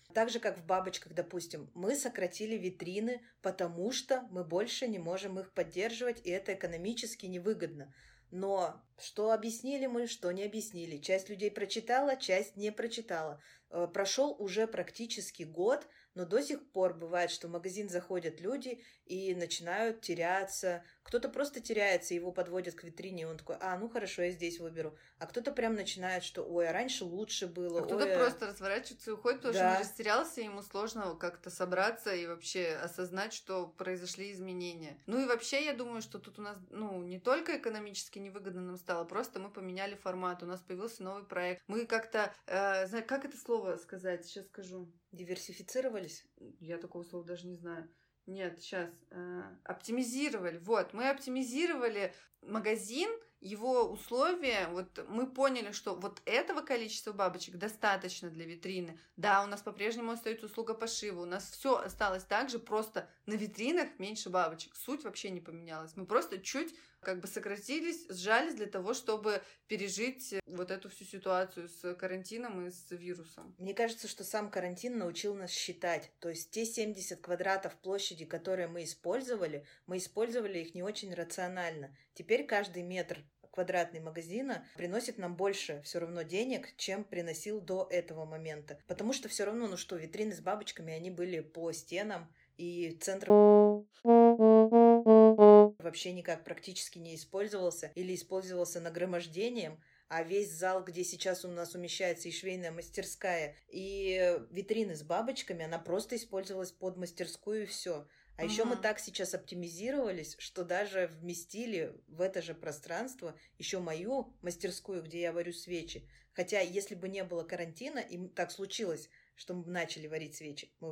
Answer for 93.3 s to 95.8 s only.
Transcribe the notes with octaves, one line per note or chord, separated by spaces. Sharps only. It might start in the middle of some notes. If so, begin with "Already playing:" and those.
Already playing: G#3
A#3
A3
A#3
A3
G#3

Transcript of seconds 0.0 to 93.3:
Так же, как в бабочках, допустим, мы сократили витрины, потому что мы больше не можем их поддерживать, и это экономически невыгодно. Но что объяснили мы, что не объяснили. Часть людей прочитала, часть не прочитала. Э, Прошел уже практически год, но до сих пор бывает, что в магазин заходят люди и начинают теряться. Кто-то просто теряется, его подводят к витрине, и он такой, а, ну хорошо, я здесь выберу. А кто-то прям начинает, что, ой, а раньше лучше было. А кто-то просто разворачивается и уходит, потому да. что он растерялся, ему сложно как-то собраться и вообще осознать, что произошли изменения. Ну и вообще, я думаю, что тут у нас, ну, не только экономически невыгодно нам стало, просто мы поменяли формат, у нас появился новый проект. Мы как-то, э, знаю, как это слово сказать, сейчас скажу. Диверсифицировались? Я такого слова даже не знаю. Нет, сейчас. Э, оптимизировали. Вот, мы оптимизировали магазин, его условия, вот мы поняли, что вот этого количества бабочек достаточно для витрины. Да, у нас по-прежнему остается услуга пошива, у нас все осталось так же, просто на витринах меньше бабочек. Суть вообще не поменялась. Мы просто чуть как бы сократились, сжались для того, чтобы пережить вот эту всю ситуацию с карантином и с вирусом. Мне кажется, что сам карантин научил нас считать. То есть те 70 квадратов площади, которые мы использовали, мы использовали их не очень рационально. Теперь каждый метр квадратный магазина приносит нам больше все равно денег, чем приносил до этого момента. Потому что все равно, ну что, витрины с бабочками, они были по стенам, и центр